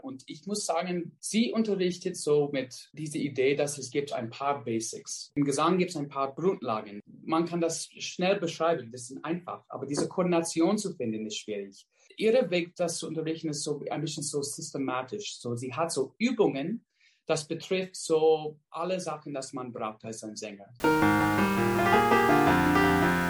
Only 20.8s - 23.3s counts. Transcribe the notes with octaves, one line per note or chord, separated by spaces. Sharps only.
D#3 A#4
G#2
G#2
G3
A#2
A#2 F4
G4
A#3 G#4
A#3 G4
D3 F4
F2 F4
D3
G4
F2
F2 F4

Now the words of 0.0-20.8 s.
Und ich muss sagen, sie unterrichtet so mit dieser Idee, dass es gibt ein paar Basics. Im Gesang gibt es ein paar Grundlagen. Man kann das schnell beschreiben, das ist einfach. Aber diese Koordination zu finden ist schwierig. Ihre Weg, das zu unterrichten, ist so ein bisschen so systematisch. So, sie hat so Übungen, Das betrifft so alle Sachen, dass man braucht als ein Sänger.